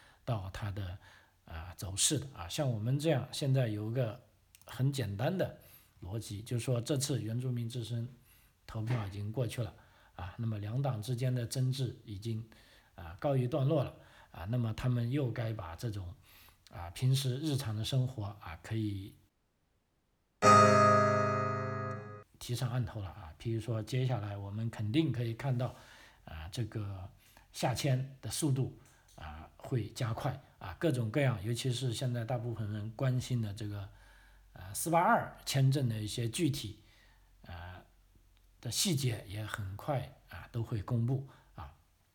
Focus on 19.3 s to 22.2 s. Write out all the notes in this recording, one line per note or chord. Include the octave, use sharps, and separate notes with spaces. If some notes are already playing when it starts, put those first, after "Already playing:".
G#2 C3 G#3 D#4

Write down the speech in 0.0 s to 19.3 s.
到它的啊走势的啊。像我们这样现在有个很简单的。逻辑就是说，这次原住民之声投票已经过去了啊，那么两党之间的争执已经啊告一段落了啊，那么他们又该把这种啊平时日常的生活啊可以